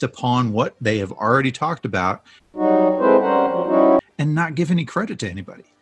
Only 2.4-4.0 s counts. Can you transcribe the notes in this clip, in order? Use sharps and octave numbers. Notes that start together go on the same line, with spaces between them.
F#3 G3 D#4 F#4
G#3 A3 C4 E4 B4 C5
G3 C#4 A#4 C5 F#5
F3 F#3
G3 C#4 D#4 E4 F#4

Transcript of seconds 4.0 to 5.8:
and not give any credit to anybody